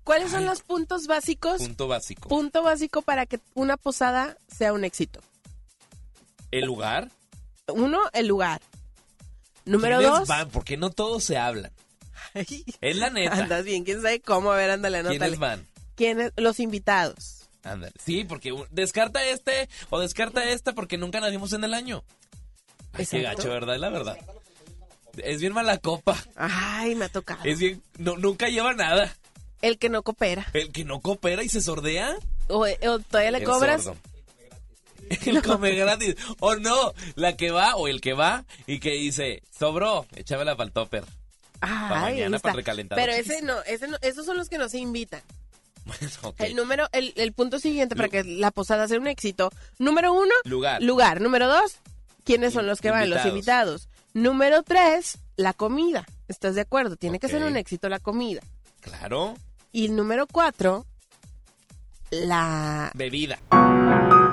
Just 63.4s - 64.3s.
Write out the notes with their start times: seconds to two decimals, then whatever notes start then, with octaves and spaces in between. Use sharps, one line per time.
63.52 C#2 B2 F#3 B3 C#6
63.87 C#2 B2 F#3 B3
64.11 D#6